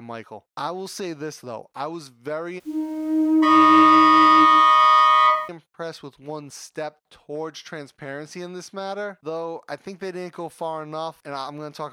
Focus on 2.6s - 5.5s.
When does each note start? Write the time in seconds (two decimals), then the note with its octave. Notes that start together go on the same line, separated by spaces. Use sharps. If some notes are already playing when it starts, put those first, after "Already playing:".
2.66 D#4
3.42 D#5 B5 C#6